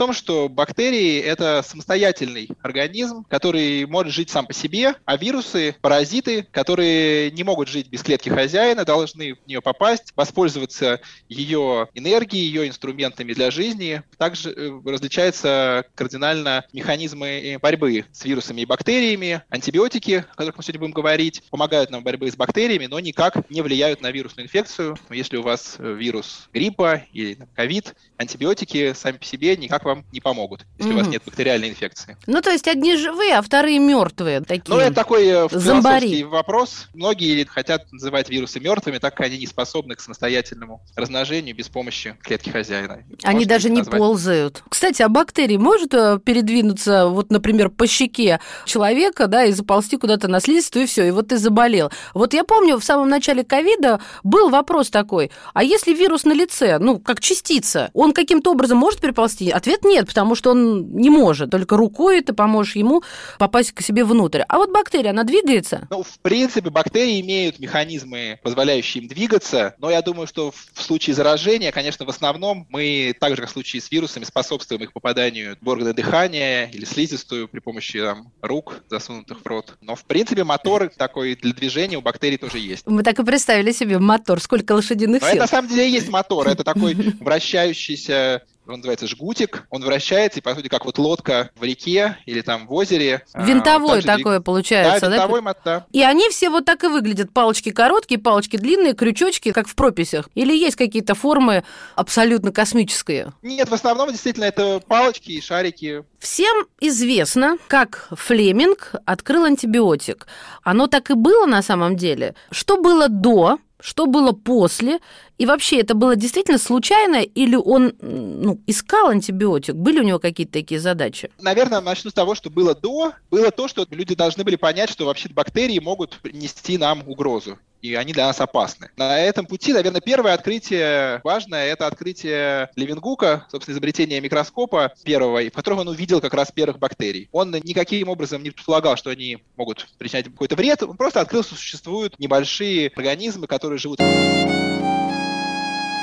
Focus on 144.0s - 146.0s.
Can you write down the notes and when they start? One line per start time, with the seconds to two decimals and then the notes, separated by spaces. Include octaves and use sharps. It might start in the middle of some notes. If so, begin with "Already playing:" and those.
Already playing: F#2 D#3 G#3 C#4 F4 F5
144.48 F#5
144.82 G5
145.16 G#5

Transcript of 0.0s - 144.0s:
том, что бактерии– это самостоятельный организм, который может жить сам по себе, а вирусы– паразиты, которые не могут жить без клетки хозяина, должны в нее попасть, воспользоваться ее энергией, ее инструментами для жизни. Также э, различаются кардинально механизмы борьбы с вирусами и бактериями. Антибиотики, о которых мы сегодня будем говорить, помогают нам в борьбе с бактериями, но никак не влияют на вирусную инфекцию. Если у вас э, вирус гриппа или ковид, антибиотики антибиотики сами по себе никак вам не помогут, если угу. у вас нет бактериальной инфекции. Ну, то есть одни живые, а вторые мертвые. Такие ну, это такой э, философский вопрос. Многие хотят называть вирусы мертвыми, так как они не способны к самостоятельному размножению без помощи клетки хозяина. Они Можно даже не назвать. ползают. Кстати, а бактерии может э, передвинуться, вот, например, по щеке человека, да, и заползти куда-то на слизистую, и все, и вот ты заболел. Вот я помню, в самом начале ковида был вопрос такой, а если вирус на лице, ну, как частица, он каким-то каким-то образом может переползти? Ответ нет, потому что он не может. Только рукой ты поможешь ему попасть к себе внутрь. А вот бактерия, она двигается? Ну, в принципе, бактерии имеют механизмы, позволяющие им двигаться, но я думаю, что в случае заражения, конечно, в основном мы, так же, как в случае с вирусами, способствуем их попаданию в органы дыхания или слизистую при помощи там, рук, засунутых в рот. Но, в принципе, мотор такой для движения у бактерий тоже есть. Мы так и представили себе мотор, сколько лошадиных сил. это на самом деле есть мотор, это такой вращающийся он называется жгутик, он вращается, и, по сути, как вот лодка в реке или там в озере. А, винтовой такое двиг... получается, да? Винтовой, да? да. И они все вот так и выглядят. Палочки короткие, палочки длинные, крючочки, как в прописях. Или есть какие-то формы абсолютно космические? Нет, в основном действительно это палочки и шарики. Всем известно, как Флеминг открыл антибиотик. Оно так и было на самом деле. Что было до что было после, и вообще это было действительно случайно, или он ну, искал антибиотик? Были у него какие-то такие задачи? Наверное, начну с того, что было до. Было то, что люди должны были понять, что вообще бактерии могут нести нам угрозу и они для нас опасны. На этом пути, наверное, первое открытие важное– это открытие Левингука, собственно, изобретение микроскопа первого, в котором он увидел как раз первых бактерий. Он никаким образом не предполагал, что они могут причинять какой-то вред, он просто открыл, что существуют небольшие организмы, которые живут